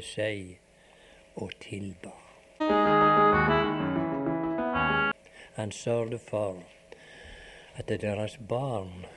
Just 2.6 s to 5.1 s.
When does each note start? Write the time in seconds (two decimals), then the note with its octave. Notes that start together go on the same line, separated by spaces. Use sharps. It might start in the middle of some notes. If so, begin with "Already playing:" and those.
Already playing: D#4
2.69 G#3 G#4
2.85 D#3 G#4
3.01 D#4
3.17 G#3
3.32 D#2 F#4
3.48 G#3 E4
3.64 D#3
3.80 F#2
3.96 E3
4.12 C#3
4.26 E3
4.43 E4
4.58 B3
4.74 D#2 C#4
4.90 G#3